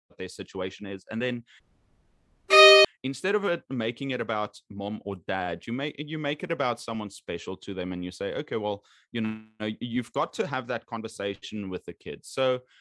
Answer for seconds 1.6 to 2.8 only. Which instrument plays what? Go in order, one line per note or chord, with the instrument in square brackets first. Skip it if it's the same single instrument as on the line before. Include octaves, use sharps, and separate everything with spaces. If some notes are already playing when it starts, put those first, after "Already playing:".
[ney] G4 [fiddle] D#5